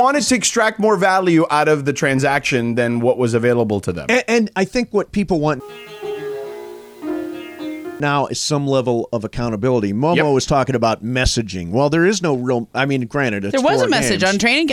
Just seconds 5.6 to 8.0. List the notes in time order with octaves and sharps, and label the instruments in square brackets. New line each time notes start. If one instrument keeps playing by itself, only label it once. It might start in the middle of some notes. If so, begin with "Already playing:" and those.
Already playing: [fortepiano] G#4
[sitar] A#3
G#3
[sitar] G#3 [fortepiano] G4
[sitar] D3
C3
A#2
[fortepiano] D#4
[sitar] C3 [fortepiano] F4
[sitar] A#3
[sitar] C4 [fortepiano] D#4
[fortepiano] F4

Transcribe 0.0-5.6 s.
wanted to extract more value out of the transaction than what was available to them. And, and I think what people want